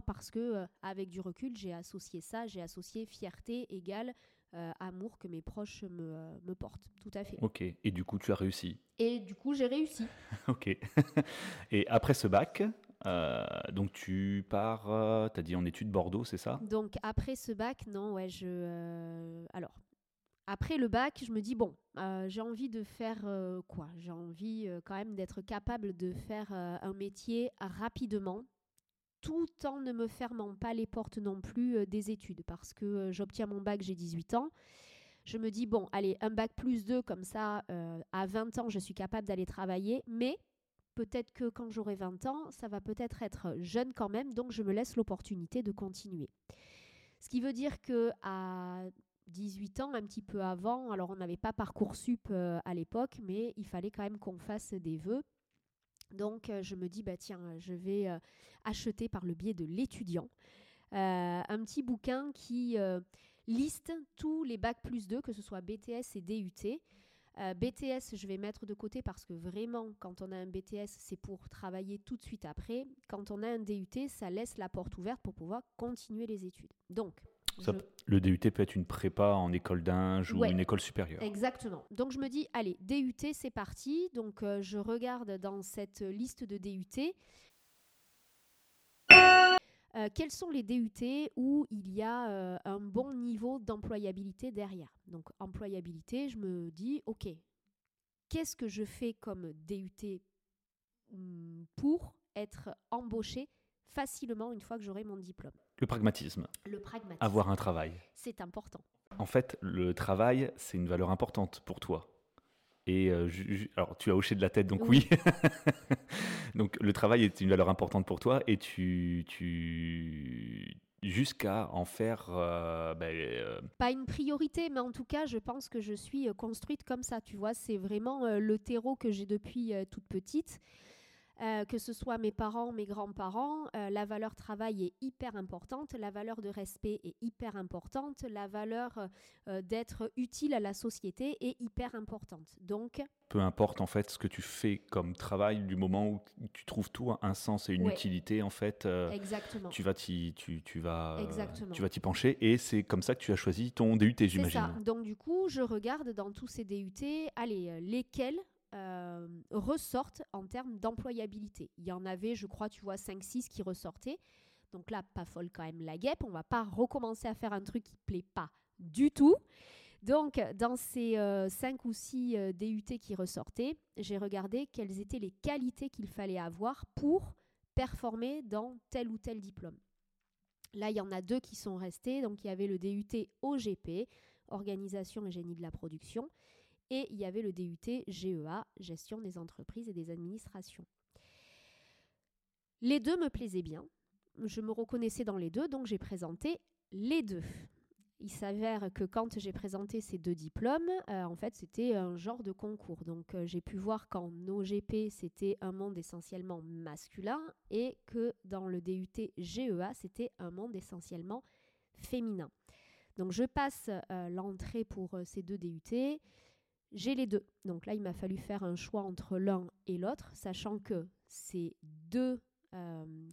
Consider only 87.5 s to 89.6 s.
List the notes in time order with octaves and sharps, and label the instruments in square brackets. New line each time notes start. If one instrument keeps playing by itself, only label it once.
[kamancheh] F#4 F#6 [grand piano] E7